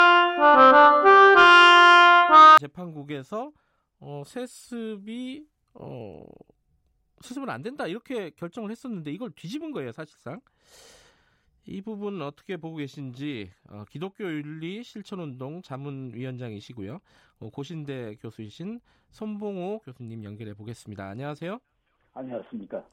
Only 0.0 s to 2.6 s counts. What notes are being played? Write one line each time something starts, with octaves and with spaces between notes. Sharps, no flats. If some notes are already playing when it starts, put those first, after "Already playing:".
Already playing: F4
D4
C4
D4
G4
F4
D#4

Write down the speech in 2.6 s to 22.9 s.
재판국에서 어, 세습이 어, 수습은 안 된다 이렇게 결정을 했었는데 이걸 뒤집은 거예요 사실상. 이 부분 어떻게 보고 계신지 어, 기독교 윤리 실천운동 자문위원장이시고요. 어, 고신대 교수이신 손봉호 교수님 연결해 보겠습니다. 안녕하세요. 안녕하십니까.